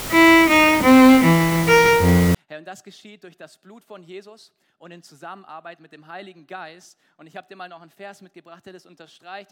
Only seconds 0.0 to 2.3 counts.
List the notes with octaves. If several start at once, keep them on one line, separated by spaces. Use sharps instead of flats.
E4
D#4
C4
E3
A#4
F2